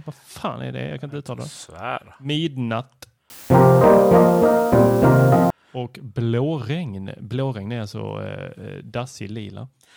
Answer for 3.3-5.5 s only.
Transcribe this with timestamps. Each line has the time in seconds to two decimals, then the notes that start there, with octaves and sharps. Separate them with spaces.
3.50 C3 F3 C4 G4 A#4
3.81 G3 A#3 D#4 C5 D#5
4.11 F3 A#3 F4 D#5
4.42 A#3 D#4 A#4
4.72 A#2 G3 C4
5.02 C3 D#3 A#3 F4 A#4
5.32 F3 C4 F4 D#5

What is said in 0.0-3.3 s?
Vad fan är det? Jag kan inte uttala det. Midnatt